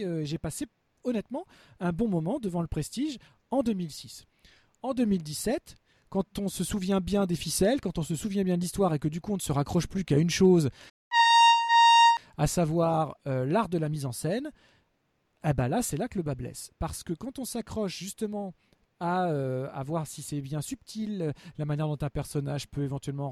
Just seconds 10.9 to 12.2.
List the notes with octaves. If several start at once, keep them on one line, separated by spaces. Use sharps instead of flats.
A#5
A#5